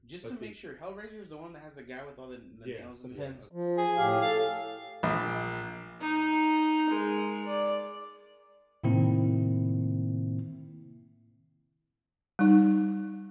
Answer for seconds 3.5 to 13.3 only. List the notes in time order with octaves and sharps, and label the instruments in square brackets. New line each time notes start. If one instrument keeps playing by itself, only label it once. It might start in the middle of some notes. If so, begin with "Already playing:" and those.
[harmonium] F3
[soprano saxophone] G#4
[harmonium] A2 G4 F5
[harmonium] A4 [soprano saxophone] F5
[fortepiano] A#1
[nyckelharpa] D#4
G#3 A#4
D5
[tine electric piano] A2 C3 D#3 A#3 C4 E4
[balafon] G3 D#4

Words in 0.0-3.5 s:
Just But to they- make sure, Hellraiser is the one that has the guy with all the, the Yeah, nails in the his pins.